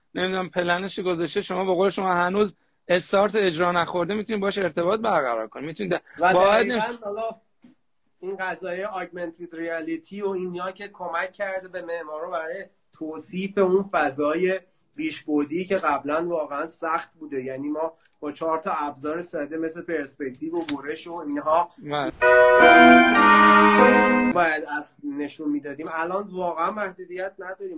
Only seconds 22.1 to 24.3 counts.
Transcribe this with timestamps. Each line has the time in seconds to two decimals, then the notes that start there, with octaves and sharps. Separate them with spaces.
22.22 F#4 B4 D#5
22.60 B3 E4 F4 G5
23.15 G#3 D4 D#4 F6 A#6
23.79 B3 C5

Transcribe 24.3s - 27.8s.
باید از نشون می‌دادیم. الان واقعا محدودیت نداریم.